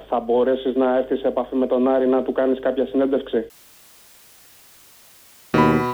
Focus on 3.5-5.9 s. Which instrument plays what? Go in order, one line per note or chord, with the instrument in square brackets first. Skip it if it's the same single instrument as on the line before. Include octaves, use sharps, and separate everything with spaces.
[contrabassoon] D#2 [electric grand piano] B2 B5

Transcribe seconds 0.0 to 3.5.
Θα μπορέσεις να έρθεις σε επαφή με τον Άρη να του κάνεις κάποια συνέντευξη.